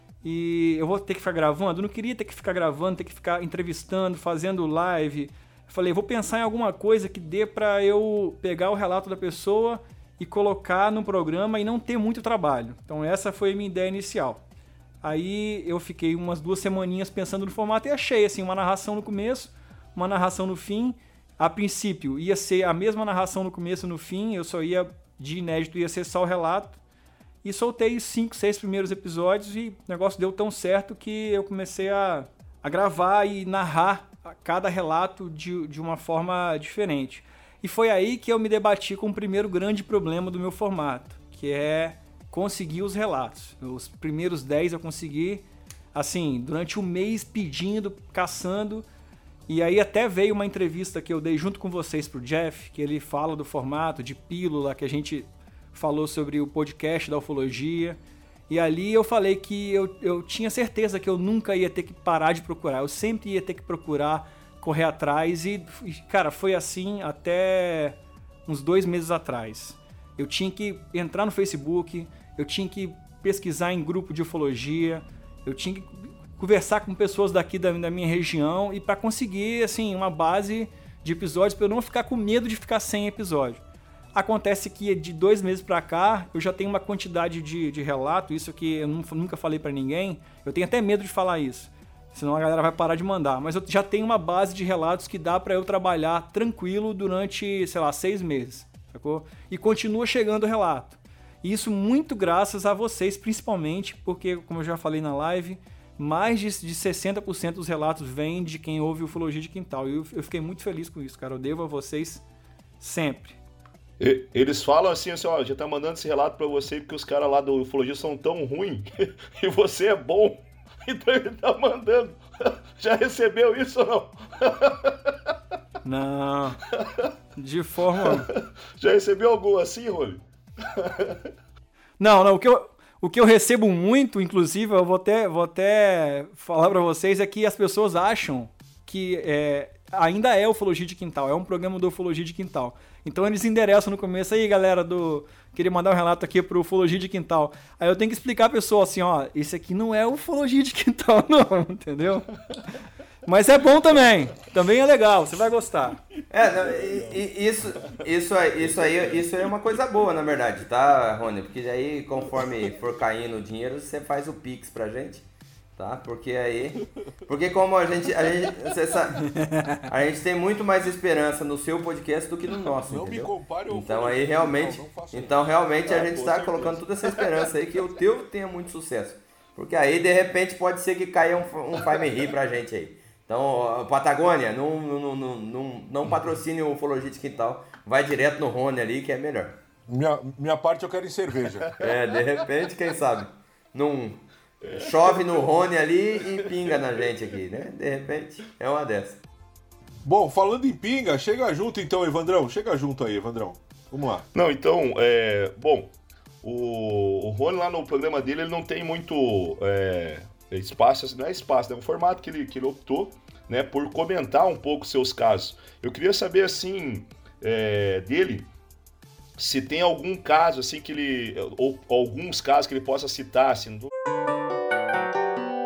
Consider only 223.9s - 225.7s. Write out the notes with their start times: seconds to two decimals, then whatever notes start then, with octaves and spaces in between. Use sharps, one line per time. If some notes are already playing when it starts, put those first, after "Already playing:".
Already playing: C5
224.06 D3 B4
224.27 D3 D5
224.50 F#4
224.71 A2 F#5
224.89 G5
224.93 F#3 F#5
225.15 F#3 G4
225.36 B3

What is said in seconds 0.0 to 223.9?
E eu vou ter que ficar gravando? Eu não queria ter que ficar gravando, ter que ficar entrevistando, fazendo live. Eu falei, vou pensar em alguma coisa que dê para eu pegar o relato da pessoa e colocar no programa e não ter muito trabalho. Então essa foi a minha ideia inicial. Aí eu fiquei umas duas semaninhas pensando no formato e achei assim uma narração no começo, uma narração no fim a princípio ia ser a mesma narração no começo e no fim, eu só ia de inédito, ia ser só o relato. E soltei os cinco, seis primeiros episódios e o negócio deu tão certo que eu comecei a, a gravar e narrar cada relato de, de uma forma diferente. E foi aí que eu me debati com o primeiro grande problema do meu formato, que é conseguir os relatos. Os primeiros 10 eu consegui, assim, durante um mês pedindo, caçando. E aí até veio uma entrevista que eu dei junto com vocês pro Jeff, que ele fala do formato de pílula, que a gente falou sobre o podcast da ufologia. E ali eu falei que eu, eu tinha certeza que eu nunca ia ter que parar de procurar. Eu sempre ia ter que procurar, correr atrás. E, cara, foi assim até uns dois meses atrás. Eu tinha que entrar no Facebook, eu tinha que pesquisar em grupo de ufologia, eu tinha que conversar com pessoas daqui da, da minha região e para conseguir assim uma base de episódios para eu não ficar com medo de ficar sem episódio. Acontece que de dois meses para cá eu já tenho uma quantidade de, de relato, isso que eu nunca falei para ninguém. Eu tenho até medo de falar isso, senão a galera vai parar de mandar. Mas eu já tenho uma base de relatos que dá para eu trabalhar tranquilo durante, sei lá, seis meses, sacou? E continua chegando relato. E isso muito graças a vocês, principalmente, porque, como eu já falei na live, mais de, de 60% dos relatos vêm de quem ouve Ufologia de Quintal. E eu, eu, fiquei muito feliz com isso, cara. Eu devo a vocês sempre. Eles falam assim, assim, ó, já tá mandando esse relato para você porque os caras lá do Ufologia são tão ruins e você é bom. Então ele tá mandando. Já recebeu isso ou não? Não. De forma. Já recebeu algum assim, Rony? Não, não, o que eu, o que eu recebo muito, inclusive, eu vou até, vou até falar para vocês, é que as pessoas acham que é, ainda é Ufologia de Quintal, é um programa do Ufologia de Quintal. Então eles endereçam no começo, aí galera do. Queria mandar um relato aqui pro Ufologia de Quintal. Aí eu tenho que explicar a pessoa assim, ó, esse aqui não é Ufologia de Quintal, não, entendeu? Mas é bom também. Também é legal, você vai gostar. É, não, isso, isso, isso, aí, isso aí é uma coisa boa, na verdade, tá, Rony? Porque aí, conforme for caindo o dinheiro, você faz o Pix pra gente, tá? Porque aí. Porque como a gente. A gente, você sabe, a gente tem muito mais esperança no seu podcast do que no nosso. Não entendeu? me compare Então aí realmente. Não, não então realmente a gente está colocando toda essa esperança aí que o teu tenha muito sucesso. Porque aí, de repente, pode ser que caia um, um Fime Ri pra gente aí. Então, Patagônia, não, não, não, não, não patrocine o Ufologia de Quintal. Vai direto no Rony ali, que é melhor. Minha, minha parte eu quero em cerveja. É, de repente, quem sabe? Não chove no Rony ali e pinga na gente aqui, né? De repente, é uma dessa. Bom, falando em pinga, chega junto então, Evandrão. Chega junto aí, Evandrão. Vamos lá. Não, então, é, bom, o, o Rony lá no programa dele, ele não tem muito é, espaço, assim, não é espaço, é um formato que ele, que ele optou, né, por comentar um pouco seus casos. Eu queria saber, assim, é, dele, se tem algum caso, assim, que ele, ou alguns casos que ele possa citar, assim,